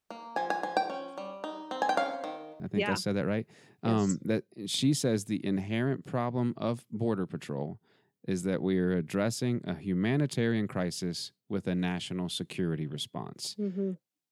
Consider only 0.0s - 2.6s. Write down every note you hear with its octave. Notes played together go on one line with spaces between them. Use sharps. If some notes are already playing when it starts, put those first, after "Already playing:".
A#3
F3 G#5
G#5
F3 G#5
G5
C#4
G3
D#4
C4
G#5
G5
C#4 F5
D#3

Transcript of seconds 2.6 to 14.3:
I think yeah. I said that right. Um, yes. That she says the inherent problem of border patrol is that we are addressing a humanitarian crisis with a national security response. Mm-hmm.